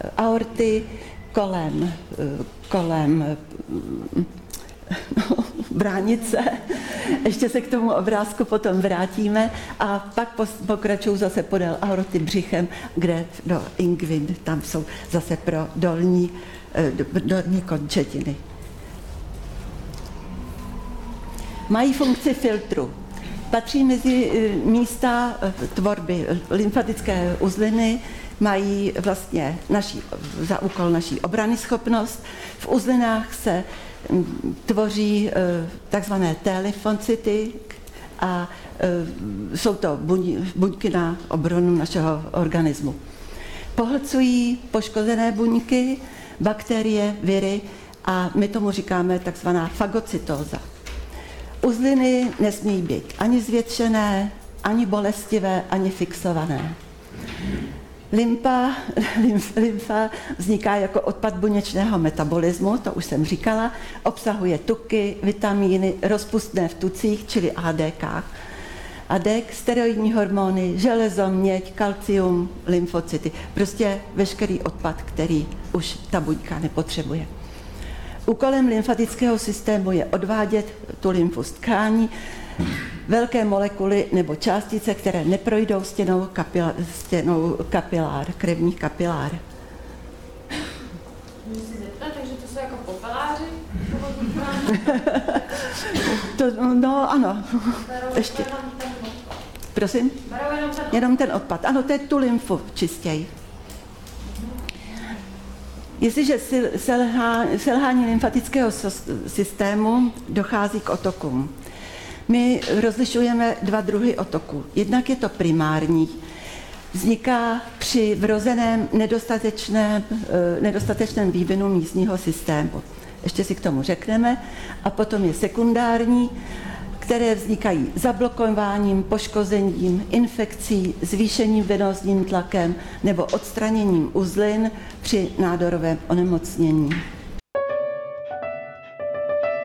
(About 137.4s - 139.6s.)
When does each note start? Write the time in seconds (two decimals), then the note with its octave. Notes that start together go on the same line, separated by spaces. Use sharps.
137.55 C#5
137.69 D5
138.31 F#5
138.42 E5
139.00 D5
139.14 D5
139.29 D5
139.43 E5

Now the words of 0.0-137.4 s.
aorty, kolem, eh, kolem no, bránice. Ještě se k tomu obrázku potom vrátíme a pak pokračují zase podél aorty břichem, kde do ingvin, tam jsou zase pro dolní, eh, dolní končetiny. Mají funkci filtru. Patří mezi eh, místa eh, tvorby lymfatické uzliny, mají vlastně naší, za úkol naší obrany schopnost. V uzlinách se tvoří eh, takzvané T-lymfocyty a jsou to buňky na obranu našeho organismu. Pohlcují poškozené buňky, bakterie, viry a my tomu říkáme takzvaná fagocytóza. Uzliny nesmí být ani zvětšené, ani bolestivé, ani fixované. Lympa, lymfa vzniká jako odpad buněčného metabolismu, to už jsem říkala, obsahuje tuky, vitamíny, rozpustné v tucích, čili ADK, ADEK, steroidní hormony, železo, měď, kalcium, lymfocyty. Prostě veškerý odpad, který už ta buňka nepotřebuje. Úkolem lymfatického systému je odvádět tu lymfu z tkání, velké molekuly nebo částice, které neprojdou stěnou, kapila, stěnou kapilár, krevní kapilár. takže to jsou jako popeláři? to, no ano, ještě. Prosím? Jenom ten odpad. Ano, to je tu lymfu čistěji. Jestliže selhání lymfatického systému dochází k otokům, my rozlišujeme dva druhy otoku. Jednak je to primární, vzniká při vrozeném nedostatečném, eh, nedostatečném vývinu místního systému. Ještě si k tomu řekneme. A potom je sekundární, které vznikají zablokováním, poškozením, infekcí, zvýšením venózním tlakem nebo odstraněním uzlin při nádorovém onemocnění.